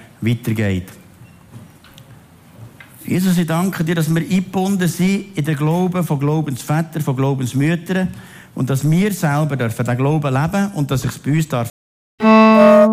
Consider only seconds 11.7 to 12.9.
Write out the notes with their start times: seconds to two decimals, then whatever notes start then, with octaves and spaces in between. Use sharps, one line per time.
12.22 A3
12.56 D#5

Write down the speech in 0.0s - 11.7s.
weitergeht. Jesus, ich danke dir, dass wir eingebunden sind in den Glauben von Glaubensvätern, von Glaubensmüttern und dass wir selber dürfen den Glauben leben und dass sich es bei uns darf